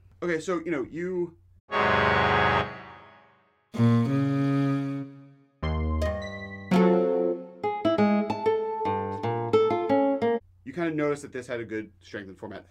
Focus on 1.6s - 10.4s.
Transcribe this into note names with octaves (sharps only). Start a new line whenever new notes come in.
E2 G#2 C3 F#3 G#3 C#5
A#2
C#3
D#2 C6
G2 D#5
B6
F#3 C4 F4 A4
G#4
E4
G#3
A5
A4
G2
A#2
A4
F4
C#4
A#3